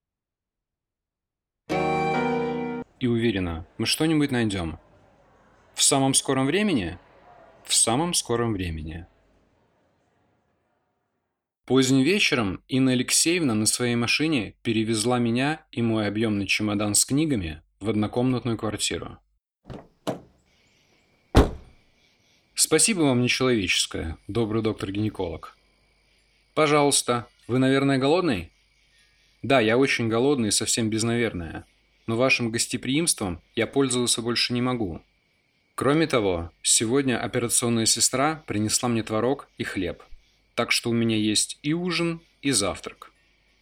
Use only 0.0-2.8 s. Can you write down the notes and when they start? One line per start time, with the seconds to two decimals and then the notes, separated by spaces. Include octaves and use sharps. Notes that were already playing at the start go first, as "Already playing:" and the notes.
1.70 D#2 D#3 F#3 G5
2.14 B3 A#4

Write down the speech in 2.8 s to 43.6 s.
и уверена, мы что-нибудь найдем. В самом скором времени? В самом скором времени. Поздним вечером Инна Алексеевна на своей машине перевезла меня и мой объемный чемодан с книгами в однокомнатную квартиру. Спасибо вам нечеловеческое, добрый доктор-гинеколог. Пожалуйста, вы, наверное, голодный? Да, я очень голодный и совсем без «наверное». Но вашим гостеприимством я пользоваться больше не могу. Кроме того, сегодня операционная сестра принесла мне творог и хлеб– так что у меня есть и ужин, и завтрак.